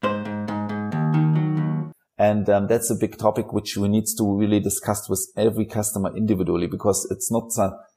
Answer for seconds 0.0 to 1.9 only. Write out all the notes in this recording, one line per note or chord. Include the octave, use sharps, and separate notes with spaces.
G#2 C5
G#2
G#2
G#2
D#2
D#3
F#3
D#2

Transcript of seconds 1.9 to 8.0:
and um, that's a big topic which we need to really discuss with every customer individually because it's not a